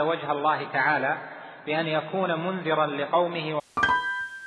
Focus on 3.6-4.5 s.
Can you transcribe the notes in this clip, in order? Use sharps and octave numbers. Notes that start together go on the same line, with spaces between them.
D6
G6
B5